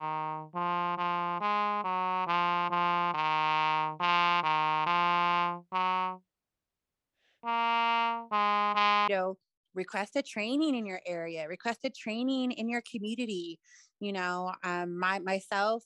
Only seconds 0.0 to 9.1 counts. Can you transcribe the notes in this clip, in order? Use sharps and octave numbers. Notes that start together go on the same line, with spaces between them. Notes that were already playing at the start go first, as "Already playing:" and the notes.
Already playing: D#3
F3
F3
G#3
F#3
F3
F3
D#3
F3
D#3
F3
F#3
A#3
G#3
G#3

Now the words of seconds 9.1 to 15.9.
know request a training in your area, request a training in your community. You know, um, my myself,